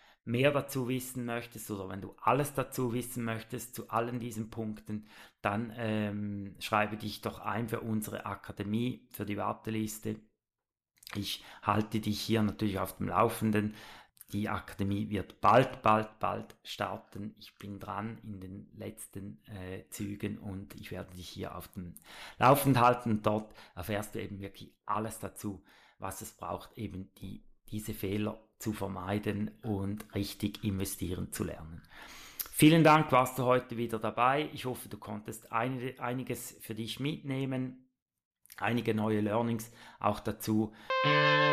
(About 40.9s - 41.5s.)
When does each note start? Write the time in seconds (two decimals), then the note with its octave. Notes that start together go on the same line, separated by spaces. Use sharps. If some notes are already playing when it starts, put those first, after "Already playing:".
Already playing: C5
41.05 D3